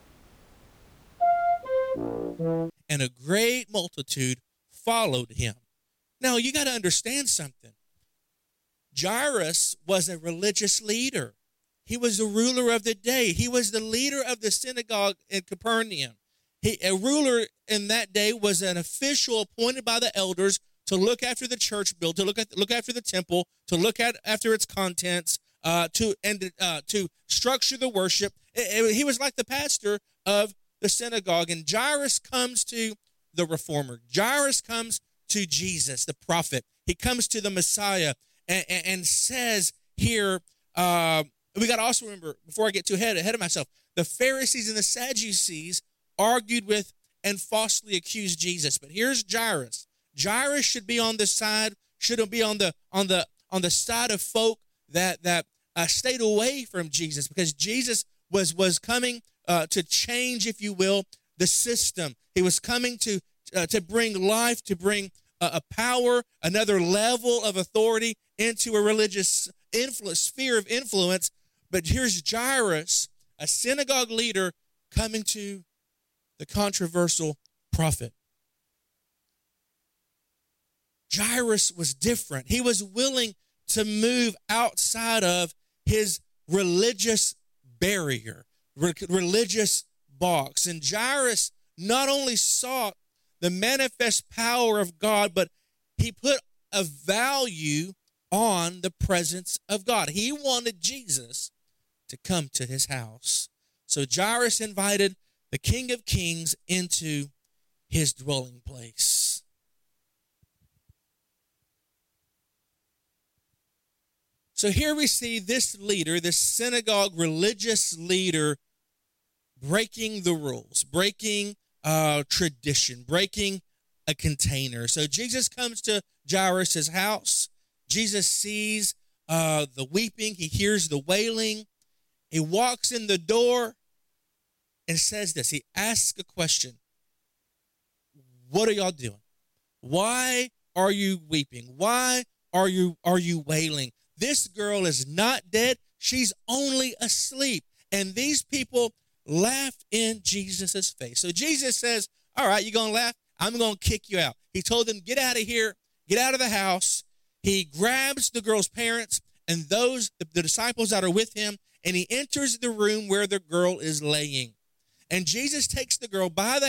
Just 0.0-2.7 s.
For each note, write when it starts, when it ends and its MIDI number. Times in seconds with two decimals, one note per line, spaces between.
1.20 1.55 77
1.64 1.94 72
1.95 2.28 34
2.39 2.64 52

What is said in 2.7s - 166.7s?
and a great multitude followed him. Now, you got to understand something. Jairus was a religious leader. He was the ruler of the day. He was the leader of the synagogue in Capernaum. He, a ruler in that day was an official appointed by the elders to look after the church build, to look at look after the temple, to look at after its contents, uh, to and uh, to structure the worship. It, it, he was like the pastor of the synagogue, and Jairus comes to the reformer. Jairus comes to Jesus, the prophet. He comes to the Messiah and, and, and says here, uh, we got to also remember, before I get too ahead, ahead of myself, the Pharisees and the Sadducees argued with and falsely accused Jesus. But here's Jairus. Jairus should be on the side, shouldn't be on the on the on the side of folk that that uh, stayed away from Jesus because Jesus was was coming uh, to change, if you will, the system. He was coming to uh, to bring life, to bring a power, another level of authority into a religious influence, sphere of influence. But here's Jairus, a synagogue leader, coming to the controversial prophet. Jairus was different. He was willing to move outside of his religious barrier, religious box. And Jairus not only sought the manifest power of God, but he put a value on the presence of God. He wanted Jesus to come to his house. So Jairus invited the King of Kings into his dwelling place. So here we see this leader, this synagogue religious leader, breaking the rules, breaking uh, tradition, breaking a container. So Jesus comes to Jairus' house. Jesus sees uh, the weeping, he hears the wailing. He walks in the door and says this. He asks a question What are y'all doing? Why are you weeping? Why are you are you wailing? This girl is not dead. She's only asleep. And these people laugh in Jesus' face. So Jesus says, All right, you're to laugh? I'm to kick you out. He told them, Get out of here, get out of the house. He grabs the girl's parents and those, the disciples that are with him, and he enters the room where the girl is laying. And Jesus takes the girl by the